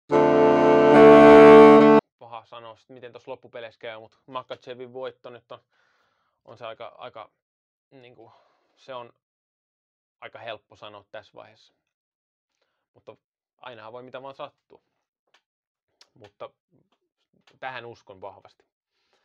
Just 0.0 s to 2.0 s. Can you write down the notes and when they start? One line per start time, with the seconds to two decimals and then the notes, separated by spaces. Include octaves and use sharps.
0.09 F2 D3 A3
0.93 F2 D3 A3
1.79 D3 A3